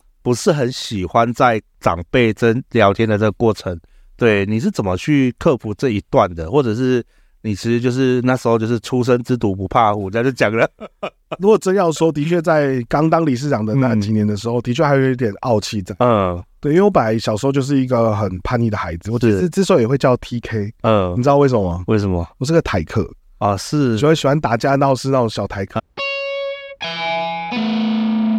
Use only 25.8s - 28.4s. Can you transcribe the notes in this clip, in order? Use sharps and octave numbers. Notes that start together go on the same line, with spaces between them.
C#5
E5 G#5
A3 B3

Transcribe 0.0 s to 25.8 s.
不是很喜欢在长辈真聊天的这个过程。对，你是怎么去克服这一段的？或者是你其实就是那时候就是初生之犊不怕虎，这样就讲了。如果真要说，的确在刚当理事长的那几年的时候，嗯、的确还有一点傲气在。嗯。对，因为我本来小时候就是一个很叛逆的孩子，我只是之所以会叫 TK，嗯，你知道为什么吗？为什么？我是个台客啊，是所以喜欢打架闹事那种小台客。